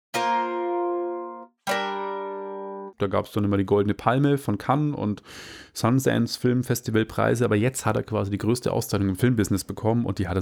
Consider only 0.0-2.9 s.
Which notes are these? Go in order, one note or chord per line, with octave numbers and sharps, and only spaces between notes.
A#3 F4 A#4 C5
G3 D4 A#4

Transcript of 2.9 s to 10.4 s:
Da gab es dann immer die Goldene Palme von Cannes und Sundance Filmfestivalpreise. Aber jetzt hat er quasi die größte Auszeichnung im Filmbusiness bekommen und die hat er